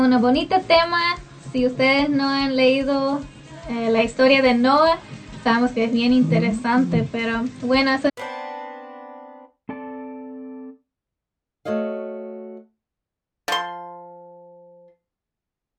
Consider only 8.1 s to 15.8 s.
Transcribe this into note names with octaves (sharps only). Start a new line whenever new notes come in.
B3 C4 D4
C4 A4 D5 A5
A3 F#4 C#5 D#5 F5
F3 C6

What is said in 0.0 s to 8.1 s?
un bonito tema. Si ustedes no han leído eh, la historia de Noah, sabemos que es bien interesante, pero bueno, eso